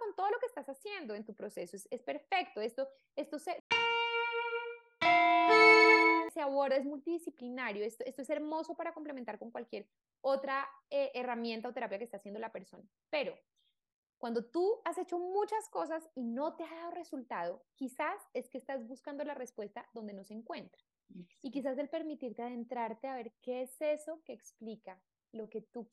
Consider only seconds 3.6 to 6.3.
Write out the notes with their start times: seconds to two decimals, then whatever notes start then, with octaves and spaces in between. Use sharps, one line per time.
3.72 A#4
5.02 E4 F5
5.48 A4 C#7